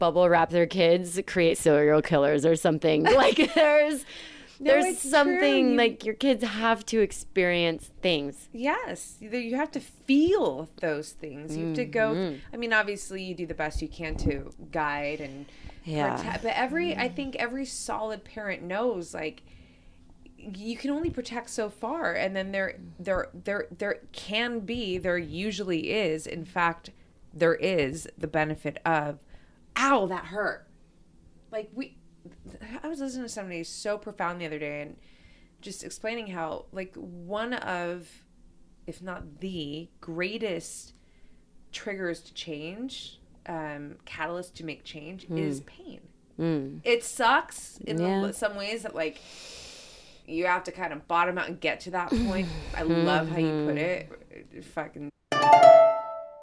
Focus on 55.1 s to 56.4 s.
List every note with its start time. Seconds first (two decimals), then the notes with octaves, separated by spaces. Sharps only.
55.32 D5
55.42 A5
55.52 F5
55.63 E5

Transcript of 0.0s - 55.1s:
bubble wrap their kids create serial killers or something. like, there's, There's it's something You- like your kids have to experience things. Yes, you you have to feel those things. You have to go. Mm-hmm. I mean, obviously, you do the best you can to guide and Yeah. protect. But every, I think, every solid parent knows like you can only protect so far, and then there, there, there, there can be, there usually is, in fact, there is the benefit of, ow, that hurt. Like we, I was listening to somebody so profound the other day, and just explaining how like one of if not the greatest triggers to change um catalyst to make change is pain. It sucks in Yeah. some ways that like you have to kind of bottom out and get to that point. I love how you put it. Fucking